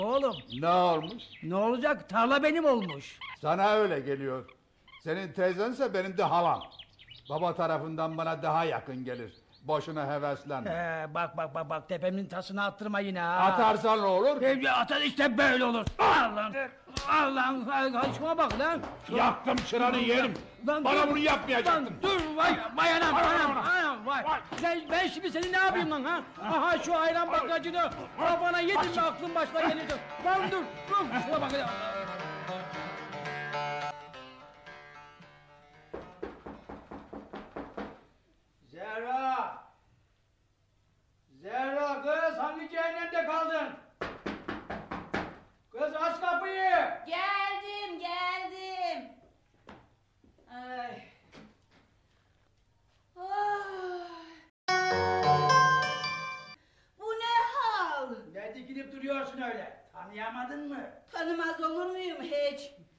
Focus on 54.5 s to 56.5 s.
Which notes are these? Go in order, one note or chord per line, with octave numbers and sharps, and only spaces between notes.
F#4
F#2
D3
C5
D5
D6